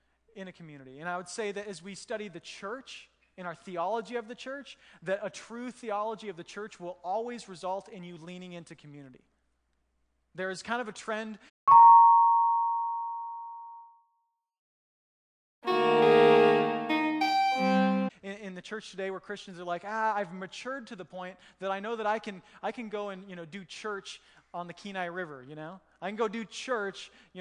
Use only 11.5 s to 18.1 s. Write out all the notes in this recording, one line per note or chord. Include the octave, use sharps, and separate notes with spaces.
A#5 C#6
D#3 A3 A#3 F#4
G#4
D#4
G5
G3 C4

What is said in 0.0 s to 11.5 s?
in a community. And I would say that as we study the church, in our theology of the church, that a true theology of the church will always result in you leaning into community. There is kind of a trend